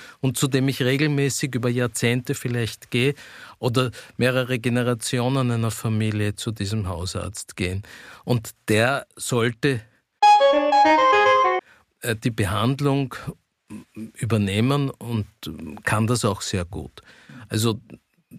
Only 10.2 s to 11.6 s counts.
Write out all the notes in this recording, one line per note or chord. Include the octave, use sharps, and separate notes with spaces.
G#5
C#5
D4
G#5
D#4
C5
G#4
C5
F#4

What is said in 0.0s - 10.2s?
und zu dem ich regelmäßig über Jahrzehnte vielleicht gehe oder mehrere Generationen einer Familie zu diesem Hausarzt gehen. Und der sollte